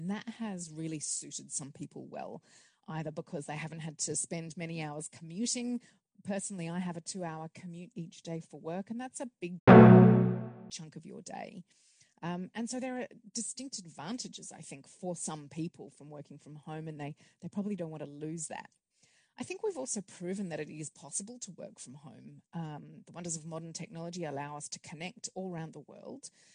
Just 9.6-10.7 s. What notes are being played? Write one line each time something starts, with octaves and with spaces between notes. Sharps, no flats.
B2 F#3 A3